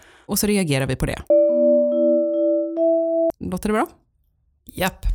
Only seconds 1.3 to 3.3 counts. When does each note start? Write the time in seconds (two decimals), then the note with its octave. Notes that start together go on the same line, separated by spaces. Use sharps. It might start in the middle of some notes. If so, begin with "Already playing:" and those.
Already playing: E4 D5
1.49 B3
1.92 E4
2.34 E4
2.76 E4 E5